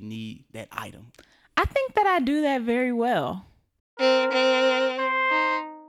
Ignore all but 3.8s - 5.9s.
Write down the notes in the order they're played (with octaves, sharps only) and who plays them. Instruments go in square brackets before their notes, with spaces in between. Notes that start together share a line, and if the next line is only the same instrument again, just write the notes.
[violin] C4 [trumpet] A#4
[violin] C4
[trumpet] C5
[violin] D#4